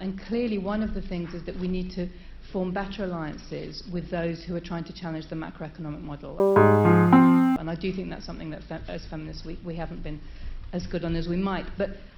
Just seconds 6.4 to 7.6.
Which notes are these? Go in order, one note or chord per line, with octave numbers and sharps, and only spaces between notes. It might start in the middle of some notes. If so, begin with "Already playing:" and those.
Already playing: G3
G#2
F3
C4